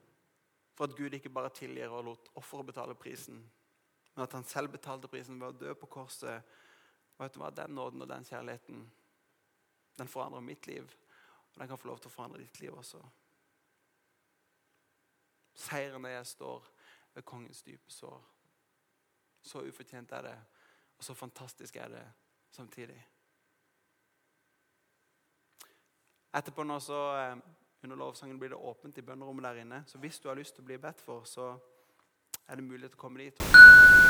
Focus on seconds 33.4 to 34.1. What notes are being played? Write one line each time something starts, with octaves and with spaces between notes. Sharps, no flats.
F#6